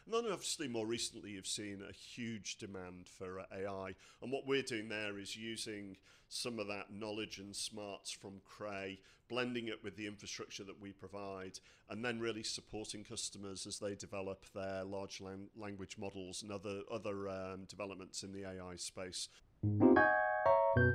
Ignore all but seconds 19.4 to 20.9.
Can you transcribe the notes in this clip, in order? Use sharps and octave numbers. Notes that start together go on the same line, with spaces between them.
G#2
B3 C4 D#4 F4 G4
D#5 F#5 G#5 C#6 G6 G#6
C#5 E5 A#5 C#6
F#2 B2 B4 G6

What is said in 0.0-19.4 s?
And then obviously more recently you've seen a huge demand for uh, AI, and what we're doing there is using some of that knowledge and smarts from Cray, blending it with the infrastructure that we provide, and then really supporting customers as they develop their large lang- language models and other other um, developments in the AI space.